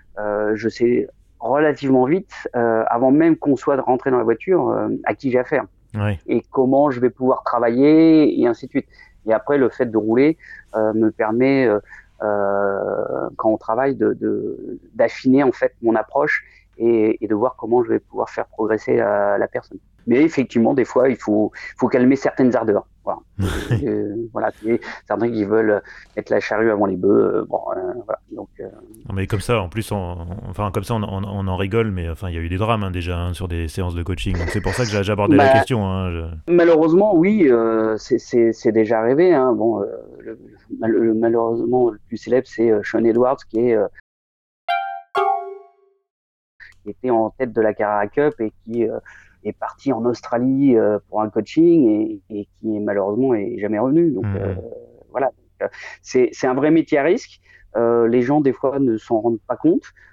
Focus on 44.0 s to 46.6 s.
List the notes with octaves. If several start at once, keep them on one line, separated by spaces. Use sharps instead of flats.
F5 G5
G4 G#4 F5 C#6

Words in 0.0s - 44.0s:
je sais relativement vite, euh, avant même qu'on soit rentré dans la voiture, euh, à qui j'ai affaire et comment je vais pouvoir travailler et ainsi de suite. Et après, le fait de rouler euh, me permet, quand on travaille, de d'affiner en fait mon approche et, et, de voir comment je vais pouvoir faire progresser la, la personne. Mais effectivement, des fois, il faut, faut calmer certaines ardeurs. Voilà. euh, voilà certains qui veulent mettre la charrue avant les bœufs. Euh, bon, euh, voilà. Donc, non, mais comme ça, en plus, on, enfin comme ça, on, on, on, en rigole, mais enfin, il y a eu des drames hein, déjà hein, sur des séances de coaching. C'est pour ça que j'ai abordé la bah, question. Hein, malheureusement, oui, c'est déjà arrivé. Bon, le, le, malheureusement, le plus célèbre, c'est Sean Edwards qui, est,